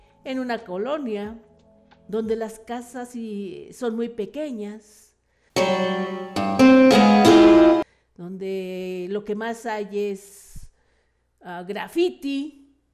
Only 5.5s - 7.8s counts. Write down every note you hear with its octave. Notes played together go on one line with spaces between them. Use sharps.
F#3 G3
G2
C4
G#3 B3 G#4 F5
E4 F4 G4 G#4 D#5